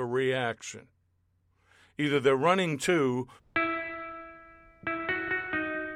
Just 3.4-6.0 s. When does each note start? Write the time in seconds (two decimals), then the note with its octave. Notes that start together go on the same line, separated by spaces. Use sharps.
3.56 E4
4.87 E4
5.09 F#4
5.31 F#4
5.53 D#4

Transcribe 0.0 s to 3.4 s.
reaction. Either they're running to